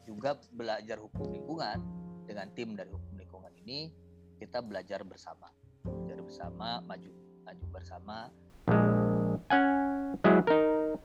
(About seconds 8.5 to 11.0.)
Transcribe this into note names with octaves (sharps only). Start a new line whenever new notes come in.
A#1 G#3
C#4 F#5 G#5
F#3 G#3 E4 G#4
D#4 A#4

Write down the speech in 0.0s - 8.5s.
juga belajar hukum lingkungan. Dengan tim dari hukum lingkungan ini kita belajar bersama. Belajar bersama maju maju bersama